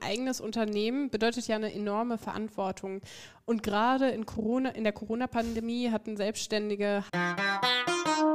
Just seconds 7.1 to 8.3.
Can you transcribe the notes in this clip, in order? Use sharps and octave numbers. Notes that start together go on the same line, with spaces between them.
F3
G3
B3
F4
D#4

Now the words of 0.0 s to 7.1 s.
eigenes Unternehmen bedeutet ja eine enorme Verantwortung. Und gerade in, Corona, in der Corona-Pandemie hatten Selbstständige